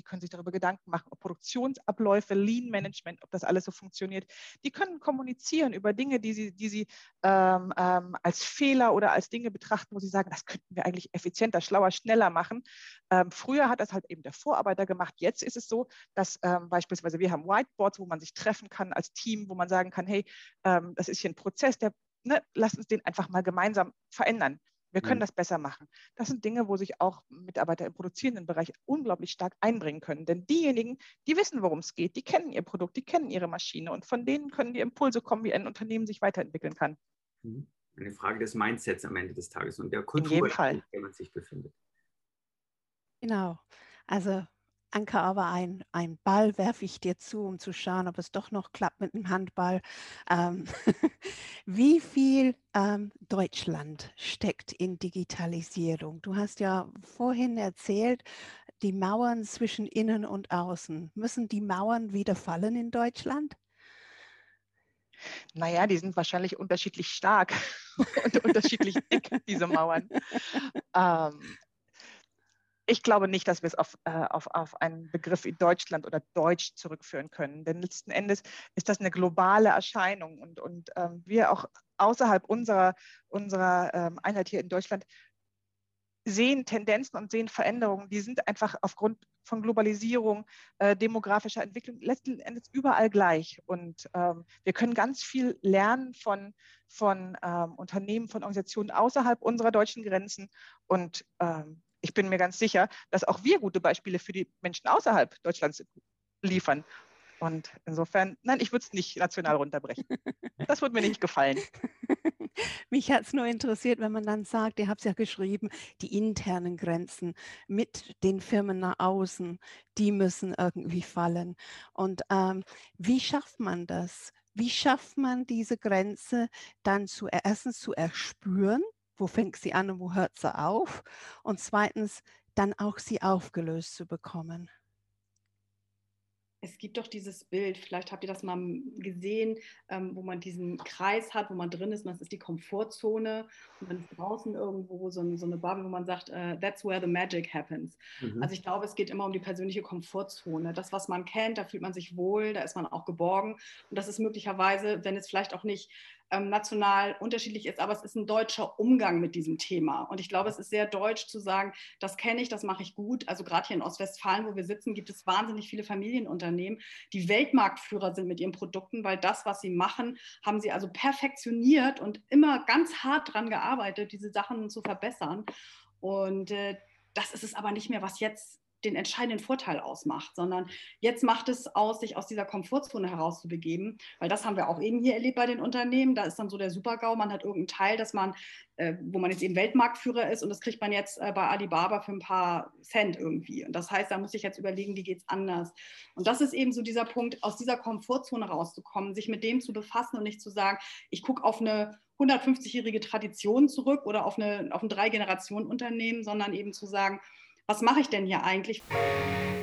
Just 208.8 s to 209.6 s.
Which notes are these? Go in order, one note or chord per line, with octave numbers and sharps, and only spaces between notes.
F#2 D3 F#3 G#4 A#4 C#5 F5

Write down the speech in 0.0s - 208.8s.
Die können sich darüber Gedanken machen, ob Produktionsabläufe, Lean Management, ob das alles so funktioniert. Die können kommunizieren über Dinge, die sie, die sie ähm, ähm, als Fehler oder als Dinge betrachten, wo sie sagen, das könnten wir eigentlich effizienter, schlauer, schneller machen. Ähm, früher hat das halt eben der Vorarbeiter gemacht. Jetzt ist es so, dass ähm, beispielsweise wir haben Whiteboards, wo man sich treffen kann als Team, wo man sagen kann, hey, ähm, das ist hier ein Prozess, der, ne, lass uns den einfach mal gemeinsam verändern. Wir können mhm. das besser machen. Das sind Dinge, wo sich auch Mitarbeiter im produzierenden Bereich unglaublich stark einbringen können. Denn diejenigen, die wissen, worum es geht, die kennen ihr Produkt, die kennen ihre Maschine und von denen können die Impulse kommen, wie ein Unternehmen sich weiterentwickeln kann. Mhm. Eine Frage des Mindsets am Ende des Tages und der Kultur, in, in der man sich befindet. Genau. Also Anke, aber ein, ein Ball werfe ich dir zu, um zu schauen, ob es doch noch klappt mit dem Handball. Ähm, wie viel ähm, Deutschland steckt in Digitalisierung? Du hast ja vorhin erzählt, die Mauern zwischen innen und außen. Müssen die Mauern wieder fallen in Deutschland? Naja, die sind wahrscheinlich unterschiedlich stark und unterschiedlich dick, diese Mauern. Ähm, ich glaube nicht, dass wir es auf, äh, auf, auf einen Begriff wie Deutschland oder Deutsch zurückführen können. Denn letzten Endes ist das eine globale Erscheinung und, und ähm, wir auch außerhalb unserer, unserer ähm, Einheit hier in Deutschland sehen Tendenzen und sehen Veränderungen, die sind einfach aufgrund von Globalisierung, äh, demografischer Entwicklung letzten Endes überall gleich. Und ähm, wir können ganz viel lernen von, von ähm, Unternehmen, von Organisationen außerhalb unserer deutschen Grenzen. Und ähm, ich bin mir ganz sicher, dass auch wir gute Beispiele für die Menschen außerhalb Deutschlands liefern. Und insofern, nein, ich würde es nicht national runterbrechen. Das würde mir nicht gefallen. Mich hat es nur interessiert, wenn man dann sagt, ihr habt es ja geschrieben, die internen Grenzen mit den Firmen nach außen, die müssen irgendwie fallen. Und ähm, wie schafft man das? Wie schafft man diese Grenze dann zu erstens zu erspüren? Wo fängt sie an und wo hört sie auf? Und zweitens dann auch sie aufgelöst zu bekommen es gibt doch dieses Bild, vielleicht habt ihr das mal gesehen, ähm, wo man diesen Kreis hat, wo man drin ist, das ist die Komfortzone und dann ist draußen irgendwo so, ein, so eine Bubble, wo man sagt, uh, that's where the magic happens. Mhm. Also ich glaube, es geht immer um die persönliche Komfortzone. Das, was man kennt, da fühlt man sich wohl, da ist man auch geborgen und das ist möglicherweise, wenn es vielleicht auch nicht ähm, national unterschiedlich ist, aber es ist ein deutscher Umgang mit diesem Thema. Und ich glaube, es ist sehr deutsch zu sagen, das kenne ich, das mache ich gut. Also gerade hier in Ostwestfalen, wo wir sitzen, gibt es wahnsinnig viele Familienunternehmen, die Weltmarktführer sind mit ihren Produkten, weil das, was sie machen, haben sie also perfektioniert und immer ganz hart daran gearbeitet, diese Sachen zu verbessern. Und äh, das ist es aber nicht mehr, was jetzt den entscheidenden Vorteil ausmacht, sondern jetzt macht es aus, sich aus dieser Komfortzone herauszubegeben, weil das haben wir auch eben hier erlebt bei den Unternehmen. Da ist dann so der Supergau, man hat irgendeinen Teil, dass man, äh, wo man jetzt eben Weltmarktführer ist und das kriegt man jetzt äh, bei Alibaba für ein paar Cent irgendwie. Und das heißt, da muss ich jetzt überlegen, wie geht es anders. Und das ist eben so dieser Punkt, aus dieser Komfortzone rauszukommen, sich mit dem zu befassen und nicht zu sagen, ich gucke auf eine 150-jährige Tradition zurück oder auf, eine, auf ein Drei-Generationen-Unternehmen, sondern eben zu sagen, was mache ich denn hier eigentlich?